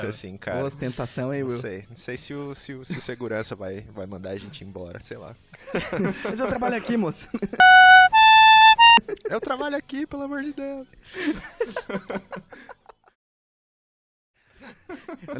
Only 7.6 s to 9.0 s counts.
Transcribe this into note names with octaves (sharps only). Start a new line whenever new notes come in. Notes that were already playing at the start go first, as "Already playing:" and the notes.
Already playing: F#5
A5
A#5